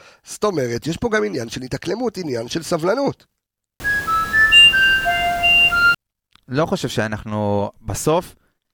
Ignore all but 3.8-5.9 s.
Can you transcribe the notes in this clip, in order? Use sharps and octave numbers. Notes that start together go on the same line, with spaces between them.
G#6
E6
A6
F7
G6
F5
F7
F6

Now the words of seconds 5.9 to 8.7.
לא חושב שאנחנו, בסוף,